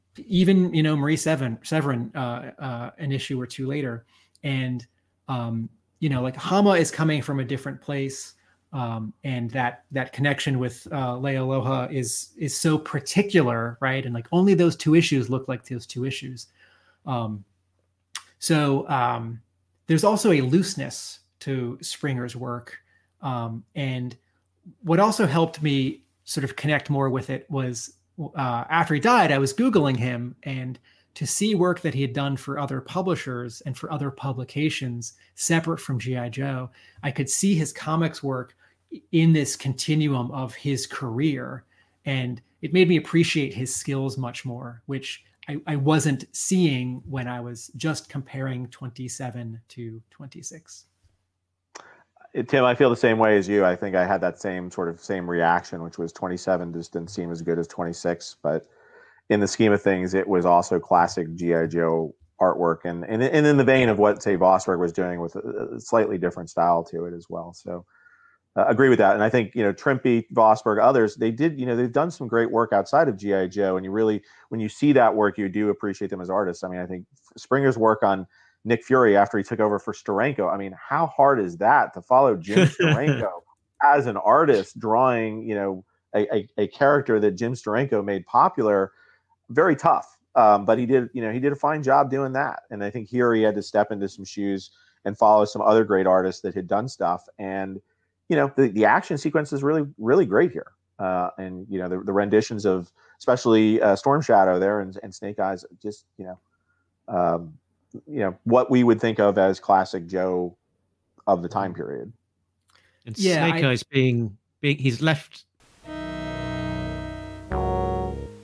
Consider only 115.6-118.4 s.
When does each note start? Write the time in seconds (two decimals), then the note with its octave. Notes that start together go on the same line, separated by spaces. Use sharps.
115.85 B1 F#2 D#3 D#4 E5
117.51 C#2 G#2 F#3 A#4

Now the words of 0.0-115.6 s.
even you know Marie Severin, Severin uh, uh, an issue or two later, and um, you know like Hama is coming from a different place, um, and that that connection with uh, Leialoha is is so particular, right? And like only those two issues look like those two issues. Um, so um, there's also a looseness to Springer's work, um, and what also helped me sort of connect more with it was uh, after he died, I was Googling him and to see work that he had done for other publishers and for other publications separate from G.I. Joe, I could see his comics work in this continuum of his career. And it made me appreciate his skills much more, which I, I wasn't seeing when I was just comparing 27 to 26. Uh, Tim, I feel the same way as you. I think I had that same sort of same reaction, which was 27 just didn't seem as good as 26. But in the scheme of things, it was also classic GI Joe artwork, and and, and in the vein of what say Vosburg was doing with a, slightly different style to it as well. So uh, agree with that. And I think you know Trimpe, Vosburg, others they did you know they've done some great work outside of GI Joe, and you really when you see that work, you do appreciate them as artists. I mean, I think Springer's work on Nick Fury after he took over for Steranko. I mean, how hard is that to follow Jim Steranko as an artist drawing, you know, a, a, a, character that Jim Steranko made popular? Very tough. Um, but he did, you know, he did a fine job doing that. And I think here he had to step into some shoes and follow some other great artists that had done stuff. And, you know, the, the action sequence is really, really great here. Uh, and, you know, the, the renditions of especially uh, Storm Shadow there and, and Snake Eyes, just, you know, um, you know what we would think of as classic Joe of the time period. And yeah, Snake I, Eyes being being he's left